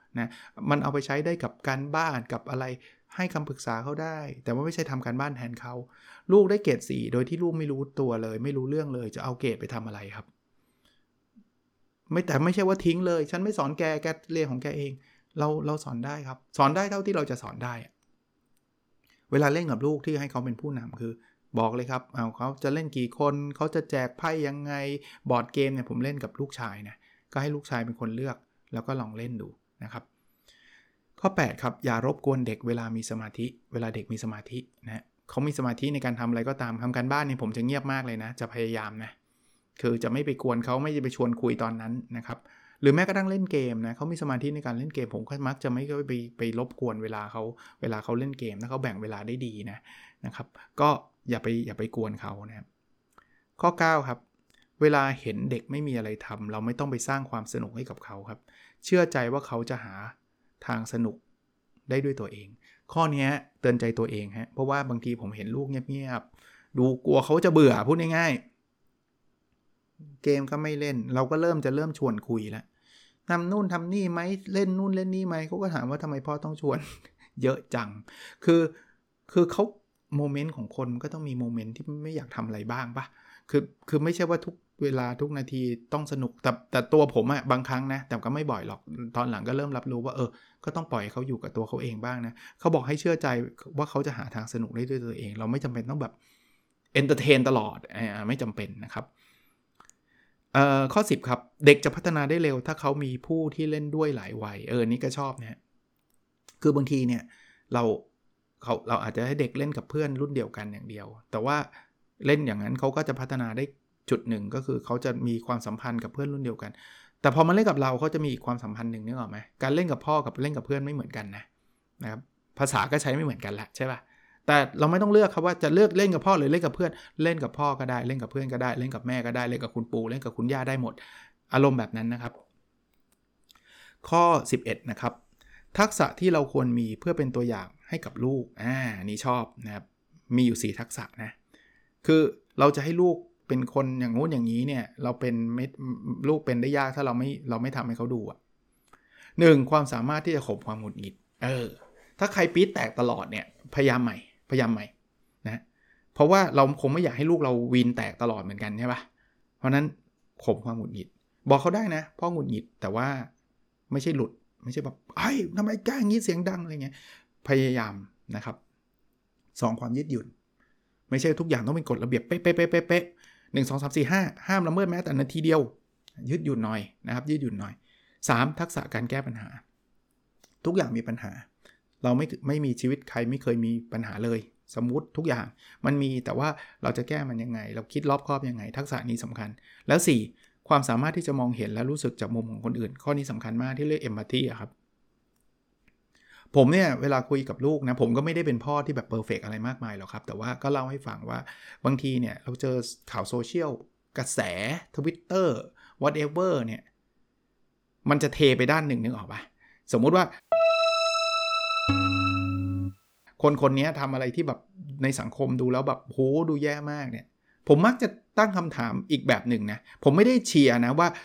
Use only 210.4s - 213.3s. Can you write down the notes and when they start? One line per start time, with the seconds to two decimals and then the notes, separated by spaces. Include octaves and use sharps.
210.52 E5 E6
211.88 G2 C#4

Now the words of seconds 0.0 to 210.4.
นะมันเอาไปใช้ได้กับการบ้านกับอะไรให้คำปรึกษาเขาได้ แต่ว่าไม่ใช่ทำการบ้านแทนเขาลูกได้เกรดสี่โดยที่ลูกไม่รู้ตัวเลย ไม่รู้เรื่องเลยจะเอาเกรดไปทำอะไรครับไม่แต่ไม่ใช่ว่าทิ้งเลย ฉันไม่สอนแกแกเรียนของแกเองเราเราสอนได้ครับ สอนได้เท่าที่เราจะสอนได้เวลาเล่นกับลูกที่ให้เขาเป็นผู้นำคือบอกเลยครับเอาเขาจะเล่นกี่คนเขาจะแจกไพ่ยังไงบอร์ดเกมเนี่ยผมเล่นกับลูกชายนะก็ให้ลูกชายเป็นคนเลือกแล้วก็ลองเล่นดูนะครับ ข้อ8ครับอย่ารบกวนเด็กเวลามีสมาธิ เวลาเด็กมีสมาธินะเขามีสมาธิในการทำอะไรก็ตามทำการบ้านเนี่ยผมจะเงียบมากเลยนะ จะพยายามนะ คือจะไม่ไปกวนเขาไม่จะไปชวนคุยตอนนั้นนะครับหรือแม้กระทั่งเล่นเกมนะเขามีสมาธิในการเล่นเกม ผมก็มักจะไม่ไปไปรบกวนเวลาเขาเวลาเขาเล่นเกมถ้าเขาแบ่งเวลาได้ดีนะนะครับก็อย่าไปอย่าไปกวนเขานะครับ ข้อ 9 ครับ เวลาเห็นเด็กไม่มีอะไรทำเราไม่ต้องไปสร้างความสนุกให้กับเขาครับเชื่อใจว่าเขาจะหาทางสนุกได้ด้วยตัวเองข้อนี้เตือนใจตัวเองฮะเพราะว่าบางทีผมเห็นลูกเงียบๆดูกลัวเขาจะเบื่อพูดง่ายๆ เกมก็ไม่เล่น เราก็เริ่มจะเริ่มชวนคุยแล้วทำนู่นทำนี่ไหมเล่นนู่นเล่นนี่ไหมเขาก็ถามว่าทำไมพ่อต้องชวนเยอะจังคือคือเขาโมเมนต์ของคนก็ต้องมีโมเมนต์ที่ไม่อยากทำอะไรบ้างปะคือคือไม่ใช่ว่าทุก เวลาทุกนาทีต้องสนุกแต่แต่ตัวผมอะบางครั้งนะ แต่ก็ไม่บ่อยหรอกตอนหลังก็เริ่มรับรู้ว่าเออก็ต้องปล่อยเขาอยู่กับตัวเขาเองบ้างนะเขาบอกให้เชื่อใจว่าเขาจะหาทางสนุกได้ด้วยตัวเอง เราไม่จำเป็นต้องแบบ entertain ตลอดอไม่จำเป็นนะครับ เอ่อข้อ 10 ครับ เด็กจะพัฒนาได้เร็ว ถ้าเขามีผู้ที่เล่นด้วยหลายวัยเออนี่ก็ชอบนะ คือบางทีเนี่ยเราเขาเราอาจจะให้เด็กเล่นกับเพื่อนรุ่นเดียวกันอย่างเดียว แต่ว่าเล่นอย่างนั้นเขาก็จะพัฒนาได้จุดหนึ่งก็คือเขาจะมีความสัมพันธ์กับเพื่อนรุ่นเดียวกันแต่พอมาเล่นกับเราเขาจะมีอีกความสัมพันธ์หนึ่งนึกออกไหมการเล่นกับพ่อกับเล่นกับเพื่อนไม่เหมือนกันนะนะครับภาษาก็ใช้ไม่เหมือนกันละใช่ป่ะแต่เราไม่ต้องเลือกครับว่าจะเลือกเล่นกับพ่อหรือเล่นกับเพื่อนเล่นกับพ่อก็ได้เล่นกับเพื่อนก็ได้เล่นกับแม่ก็ได้เล่นกับคุณปู่เล่นกับคุณย่าได้หมดอารมณ์แบบนั้นนะครับข้อ 11 นะครับ ทักษะที่เราควรมีเพื่อเป็นตัวอย่างให้กับลูกอ่านี่ชอบนะครับ มีอยู่ 4 ทักษะนะ คือเราจะให้ลูกเป็นคนอย่างงู้นอย่างนี้เนี่ย เราเป็นไม่ลูกเป็นได้ยากถ้าเราไม่เราไม่ทำให้เขาดูอะหนึ่งความสามารถที่จะข่มความหงุดหงิด เออถ้าใครปี๊ดแตกตลอดเนี่ย พยายามใหม่พยายามใหม่นะเพราะว่าเราคงไม่อยากให้ลูกเราวีนแตกตลอดเหมือนกันใช่ปะเพราะนั้นข่มความหงุดหงิดบอกเขาได้นะพ่อหงุดหงิดแต่ว่าไม่ใช่หลุดไม่ใช่แบบไอ้ทำไมกล้างี้เสียงดังอะไรเงี้ยพยายามนะครับสองความยืดหยุ่นไม่ใช่ทุกอย่างต้องเป็นกฎระเบียบเป๊ะเป๊ะเป๊ะเป๊ะหนึ่งสองสามสี่ห้าห้ามละเมิดแม้แต่นาทีเดียวยืดหยุ่นหน่อยนะครับยืดหยุ่นหน่อย 3. ทักษะการแก้ปัญหาทุกอย่างมีปัญหาเราไม่ไม่มีชีวิตใครไม่เคยมีปัญหาเลยสมมติทุกอย่างมันมีแต่ว่าเราจะแก้มันยังไง เราคิดรอบครอบยังไง ทักษะนี้สำคัญแล้ว 4. ความสามารถที่จะมองเห็นและรู้สึกจากมุมของคนอื่น ข้อนี้สำคัญมากที่เรียกเอมพัตตีครับผมเนี่ยเวลาคุยกับลูกนะผมก็ไม่ได้เป็นพ่อที่แบบเพอร์เฟกอะไรมากมายหรอกครับ แต่ว่าก็เล่าให้ฟังว่าบางทีเนี่ยเราเจอข่าวโซเชียลกระแส Twitter whatever เนี่ย มันจะเทไปด้านหนึ่งนึกออกปะสมมุติว่า